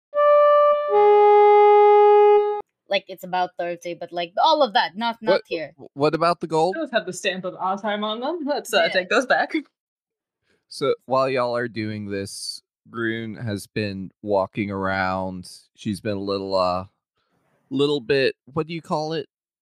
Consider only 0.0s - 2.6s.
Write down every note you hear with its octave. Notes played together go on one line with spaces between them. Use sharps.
D5
G#4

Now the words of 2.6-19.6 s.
like it's about thirty, but like all of that, not not What- here. What about the gold? Those have the stamp of Alzheimer on them. Let's uh, Yeah. take those back. So while y'all are doing this, Groon has been walking around. She's been a little uh little bit what do you call it?